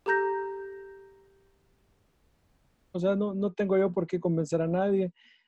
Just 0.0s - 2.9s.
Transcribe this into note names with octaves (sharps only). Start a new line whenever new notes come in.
G4 A4 A#5 G6 A#6